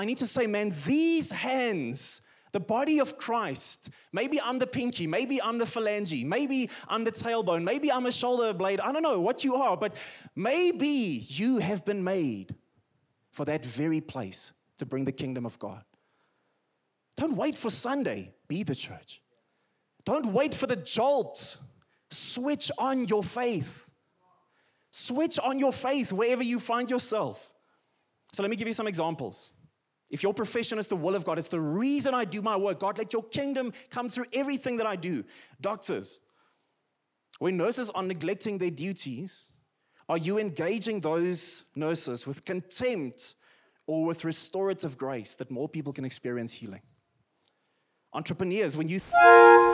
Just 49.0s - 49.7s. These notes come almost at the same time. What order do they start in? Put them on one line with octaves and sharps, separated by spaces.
F5 G#5 F4 A#4